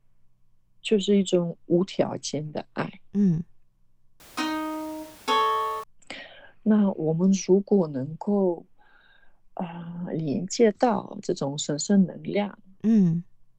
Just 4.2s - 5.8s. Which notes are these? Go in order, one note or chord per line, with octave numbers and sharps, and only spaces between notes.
D#4 D#6
A4 C#5 D#5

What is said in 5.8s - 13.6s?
那我们如果能够啊、呃、连接到这种神圣能量，嗯，